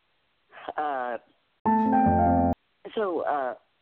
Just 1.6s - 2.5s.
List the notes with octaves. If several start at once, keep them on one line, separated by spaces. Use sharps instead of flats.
A3 A5
C4
G5
F2
F5
C4